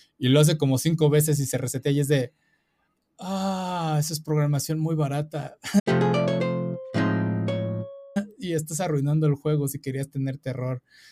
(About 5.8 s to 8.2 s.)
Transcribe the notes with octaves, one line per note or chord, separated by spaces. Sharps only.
C3 F3 A3 G4
G#4
D5
C#5
C5
A2 F3 G#3 C4 D#4
C#5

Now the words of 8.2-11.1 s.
y estás arruinando el juego si querías tener terror.